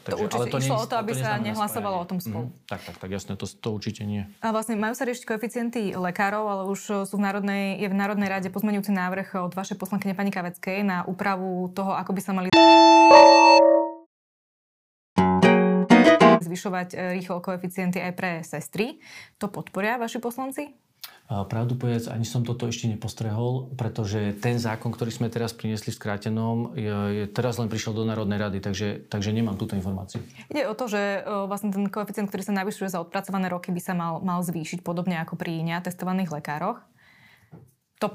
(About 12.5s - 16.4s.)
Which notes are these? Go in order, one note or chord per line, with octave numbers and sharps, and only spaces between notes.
E4 E5 A5
C#5 D5 A#5
F#2
F#3 A#3 G#4 G5
F#3 A#3 B3 D#4
D#4 E4 B4 D#5
F3 G#3 A#3 B3 E4 G4